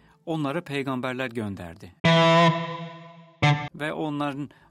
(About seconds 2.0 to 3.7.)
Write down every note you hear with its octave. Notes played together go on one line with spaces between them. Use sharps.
E3
D3